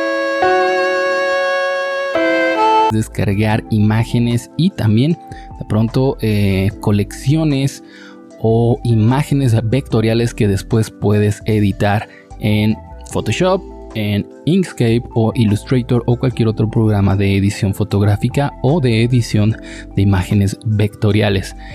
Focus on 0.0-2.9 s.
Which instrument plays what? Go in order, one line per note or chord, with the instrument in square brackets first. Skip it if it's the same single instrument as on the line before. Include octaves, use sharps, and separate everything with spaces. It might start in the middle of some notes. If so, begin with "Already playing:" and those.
Already playing: [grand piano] E4 [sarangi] C#5
[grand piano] F#4
[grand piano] E4 [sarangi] C5
[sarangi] A4